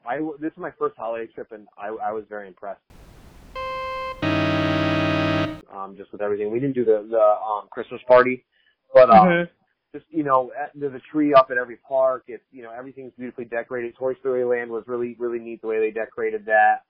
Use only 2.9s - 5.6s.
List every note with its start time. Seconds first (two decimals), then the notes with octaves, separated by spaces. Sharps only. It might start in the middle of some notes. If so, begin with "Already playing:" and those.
3.56 C5
4.22 G2 D#3 C#4 D#4 E4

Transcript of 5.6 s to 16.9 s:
Um, just with everything. We didn't do the the um Christmas party, but um, Mhm. Just you know, there's a tree up at every park. It's you know, everything's beautifully decorated. Toy Story Land was really really neat the way they decorated that.